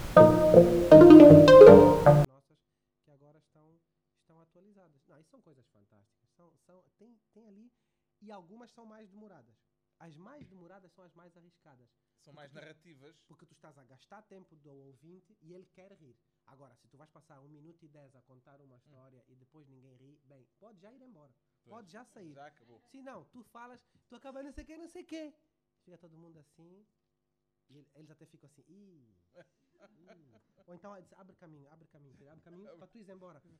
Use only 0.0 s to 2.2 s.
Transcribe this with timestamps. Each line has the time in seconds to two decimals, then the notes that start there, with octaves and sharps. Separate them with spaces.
0.17 A#2 F3 D#4
0.54 A#2 F3
0.92 G2 D#3 D#4
1.01 F4
1.10 D#4
1.20 D4
1.29 G2 D#3
1.48 C5
1.61 G#4
1.66 G2 D3 F3 A#4
2.06 D3 F3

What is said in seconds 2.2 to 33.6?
nossas, que agora estão, estão atualizadas. Não, isso são coisas fantásticas. São, são, tem, tem ali e algumas são mais demoradas. As mais demoradas são as mais arriscadas. São mais narrativas. Porque tu estás a gastar tempo do ouvinte e ele quer rir. Agora, se tu vais passar um minuto e dez a contar uma história hum. e depois ninguém ri, bem, pode já ir embora. Pois, pode já sair. Já acabou. Se não, tu falas, tu acaba não sei o que, não sei o que. Fica todo mundo assim. E eles até ficam assim, ih. Ou então abre caminho, abre caminho, abre caminho para tu ir embora.